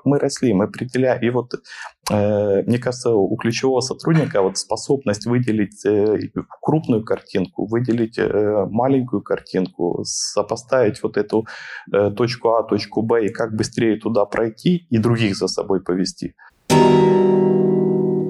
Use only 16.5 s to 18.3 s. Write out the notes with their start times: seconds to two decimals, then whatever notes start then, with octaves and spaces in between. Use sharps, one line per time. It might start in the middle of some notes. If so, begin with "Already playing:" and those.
16.70 G2 B2 D#3 E4 E5 A#5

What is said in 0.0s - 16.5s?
мы росли, мы определяем, и вот, э, мне кажется, у ключевого сотрудника вот способность выделить э, крупную картинку, выделить э, маленькую картинку, сопоставить вот эту э, точку А, точку Б, и как быстрее туда пройти, и других за собой повести.